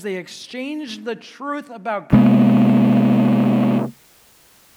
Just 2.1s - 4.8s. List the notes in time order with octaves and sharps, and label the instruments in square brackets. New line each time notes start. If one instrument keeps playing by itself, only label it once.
[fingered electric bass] C3 G#3 A#3 B3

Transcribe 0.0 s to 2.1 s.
they exchanged the truth about